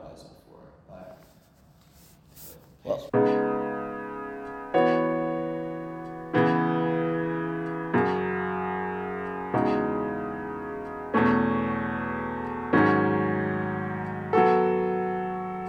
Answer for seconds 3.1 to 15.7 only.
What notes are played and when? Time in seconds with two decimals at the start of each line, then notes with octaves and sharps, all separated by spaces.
3.13 C#3 G#3 B3 D#4
4.74 E3 B3 F#4 C#5
6.34 C#3 E3 B3 E4
7.94 F#2 C#3 F#3
9.54 E2 C#3 G#3 D#4 F#4
11.14 E2 B2 A3 C#4
12.73 G#2 D#3 F#3 C#4
14.33 F#3 B3 F#4 A4